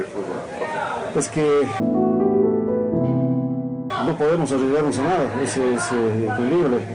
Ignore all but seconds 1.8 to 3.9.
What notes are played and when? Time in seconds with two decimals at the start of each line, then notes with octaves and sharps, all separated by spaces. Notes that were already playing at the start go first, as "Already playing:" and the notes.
Already playing: A2 E3 B3 D4 E4
1.94 F#4
2.10 F#4
2.20 G4
2.43 A4
2.68 B4
2.92 C3 E3 B3 E4